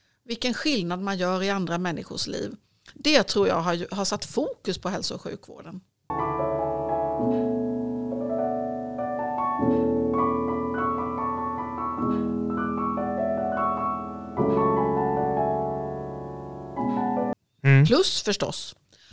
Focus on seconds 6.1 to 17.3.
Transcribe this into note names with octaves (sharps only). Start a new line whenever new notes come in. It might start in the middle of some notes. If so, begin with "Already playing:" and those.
Already playing: D2 C#3 E3 B4 F#5 G#5 A5 C#6
B5 D6
C#5 E5
E5 G#5
E5 G#5
B2 A3 C#4
C#5
D5
E5
D5 F#5
D5 F#5
F#5 A5
A5 C#6
E2 B2 A3 C#4
C#6
B5 D6
B5 D6
F#6
C#6 E6
B5 D6
A5 C#6
A5 C#6
B5 D6
C#6 E6
E2 B2 G#3 C#6 E6
E6
D6 F#6
C#6 E6
D5 F#5
C#5 E5
D5 F#5
F#6
C#6 E6
C#6 E6
C#2 C#3 F#3 A3 C#4 B5 D6
A5 C#6
G#5 B5
F#5 A5
D5 F#5
E5 G#5
B2 G#3 C#4 G#5 B5
F#5 A5
B4 D5